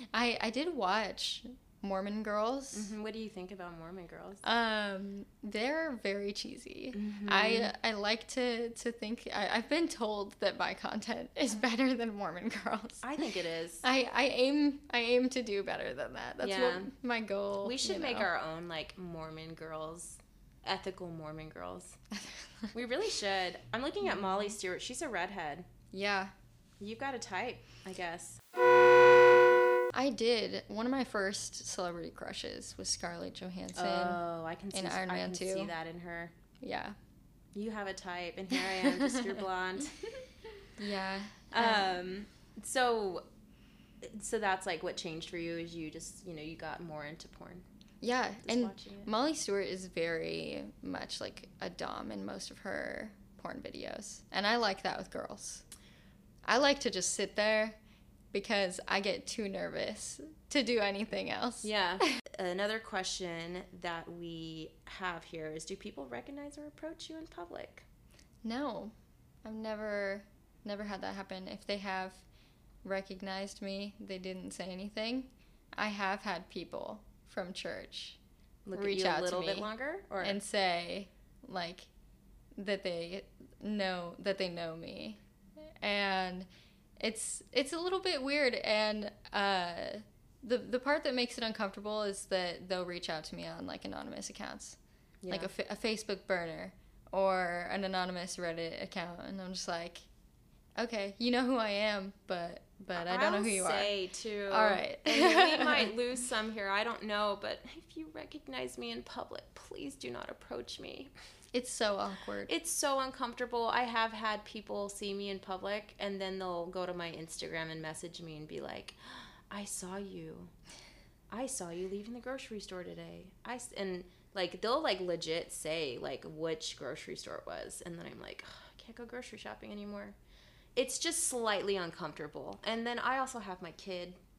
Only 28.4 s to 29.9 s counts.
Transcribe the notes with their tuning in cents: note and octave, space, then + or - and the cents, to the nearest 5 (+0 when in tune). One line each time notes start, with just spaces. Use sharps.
F#4 -40 B4 +0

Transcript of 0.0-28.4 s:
I I did watch Mormon Girls. Mhm, What do you think about Mormon Girls? Um, they're very cheesy. Mhm. I I like to to think I, I've been told that my content is better than Mormon girls. I think it is. I, I aim I aim to do better than that. That's Yeah. what my goal. We should you make our own like Mormon Girls, ethical Mormon Girls. We really should. I'm looking at Molly Stewart. She's a redhead. yeah, You've got a type, I guess.